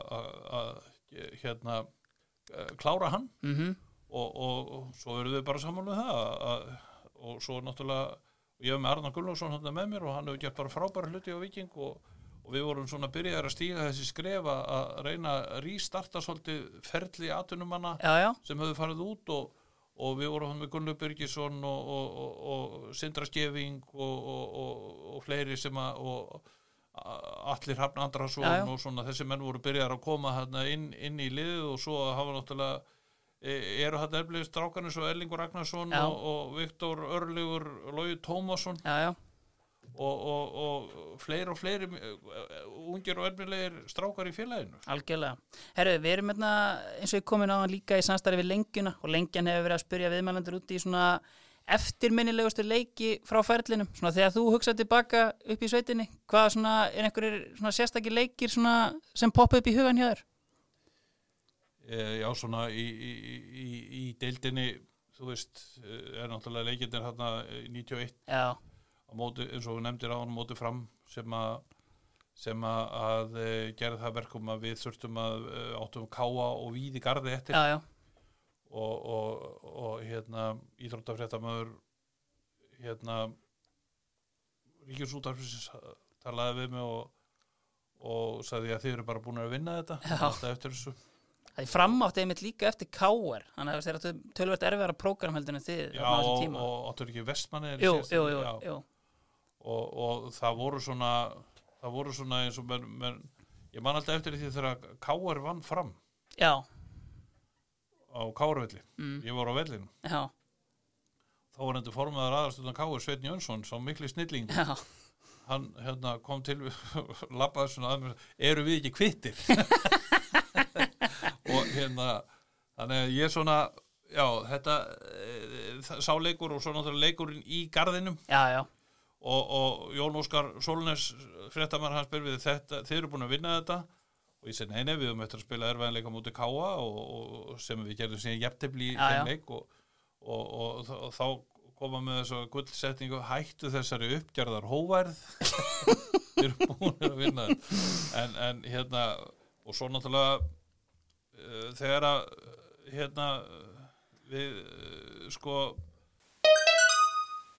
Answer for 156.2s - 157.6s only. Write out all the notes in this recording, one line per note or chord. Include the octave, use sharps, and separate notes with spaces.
D#5
G6
E5
F#6
D#6